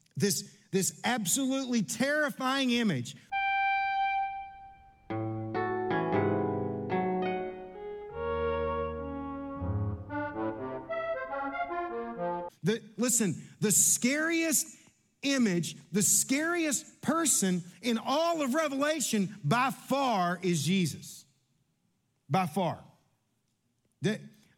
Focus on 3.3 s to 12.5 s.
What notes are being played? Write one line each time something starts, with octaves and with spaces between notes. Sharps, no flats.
G5
A2
F#4 A4
E3 C#4
G#2 C3 B4 F#5
F#3 A3
D#5 F#5
G#4
D#2 A#4 C#5
C#4
F2 G#2
D4
A2
C3
E5
C5
C#4
F5
F4
A#3
F3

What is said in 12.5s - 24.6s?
The, listen, the scariest image, the scariest person in all of Revelation by far is Jesus. By far. That,